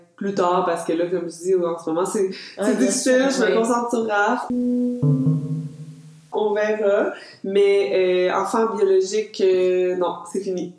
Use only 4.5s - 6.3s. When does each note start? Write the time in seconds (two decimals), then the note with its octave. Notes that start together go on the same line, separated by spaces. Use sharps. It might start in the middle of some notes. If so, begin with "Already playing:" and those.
Already playing: B3
5.03 D3 C4
5.26 D#3